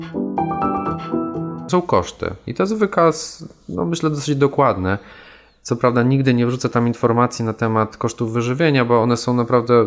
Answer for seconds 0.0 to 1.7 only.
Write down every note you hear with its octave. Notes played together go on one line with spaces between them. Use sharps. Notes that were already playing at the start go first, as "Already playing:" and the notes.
Already playing: E3
G3 B3 D4
E3 G5
D6
G3 B3 D4 E6
D6
E3 E6
B3 E4
E3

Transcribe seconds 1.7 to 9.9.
są koszty. I to jest wykaz, no myślę, dosyć dokładny. Co prawda nigdy nie wrzucę tam informacji na temat kosztów wyżywienia, bo one są naprawdę